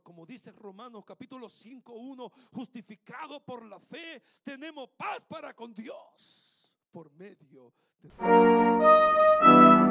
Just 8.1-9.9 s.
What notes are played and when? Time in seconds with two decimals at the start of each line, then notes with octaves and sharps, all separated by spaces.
8.21 F#3 A#3 D4 A#4
8.81 D#5
9.41 E3 G3 B3 D4 E5